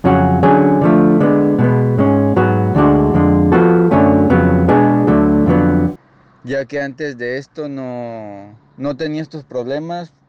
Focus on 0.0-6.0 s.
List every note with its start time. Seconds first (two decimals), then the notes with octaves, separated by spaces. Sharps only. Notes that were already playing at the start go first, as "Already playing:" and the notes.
0.04 F2 C#3 F#3 C#4 F#4
0.43 D3 F#3 C#4 G#4
0.81 D3 F3 A3
1.20 D3 G#3 B3
1.59 B2 G#3 B3
1.98 G#2 G#3 C#4
2.36 G#2 F#3 B3 F#4
2.75 D2 D3 G#3 D4 F#4
3.14 F2 D3 G#3
3.52 F3 B3 F#4 A4
3.91 F#2 D3 F#3 A3 C#4
4.30 F2 C#3 F#3 B3
4.68 B2 G#3 B3 D4 G#4
5.07 D2 D3 F#3 A3
5.46 F2 D3 F#3 B3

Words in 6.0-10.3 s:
ya que antes de esto no, no tenía estos problemas,